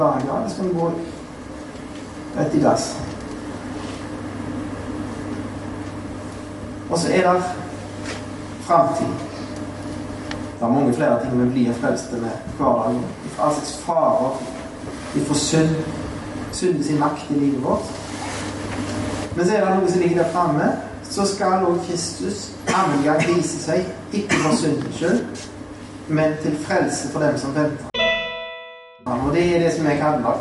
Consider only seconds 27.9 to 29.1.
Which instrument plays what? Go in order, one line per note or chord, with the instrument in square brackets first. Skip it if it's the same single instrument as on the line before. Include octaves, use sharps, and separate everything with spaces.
[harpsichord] B4 E5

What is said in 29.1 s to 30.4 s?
ham. Og det er det som jeg kaller